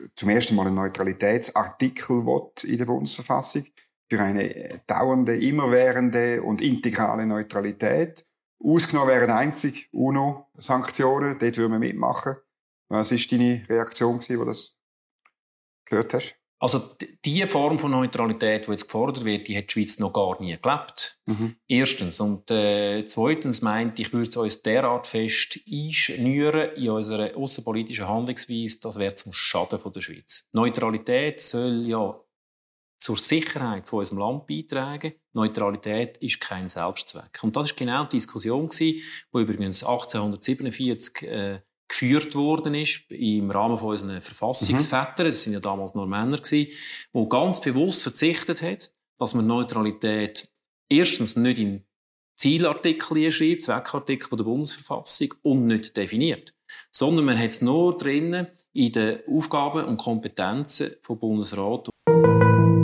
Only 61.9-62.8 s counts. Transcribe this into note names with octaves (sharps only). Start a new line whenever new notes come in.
E3 A#4
A2 B4
A2 B4
E3